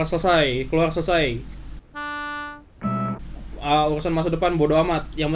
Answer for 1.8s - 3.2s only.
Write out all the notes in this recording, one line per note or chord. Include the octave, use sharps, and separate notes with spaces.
D4
B2 G3 G#3 E5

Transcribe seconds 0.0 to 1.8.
selesai keluar selesai.